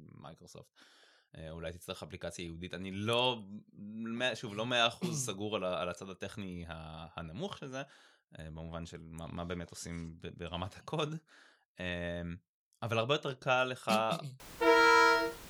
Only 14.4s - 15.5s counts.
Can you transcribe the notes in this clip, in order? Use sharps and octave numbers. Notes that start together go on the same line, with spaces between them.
E4 A#4